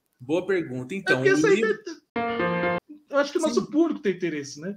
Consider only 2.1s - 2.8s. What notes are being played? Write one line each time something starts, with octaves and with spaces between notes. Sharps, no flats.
A#3
F3
F3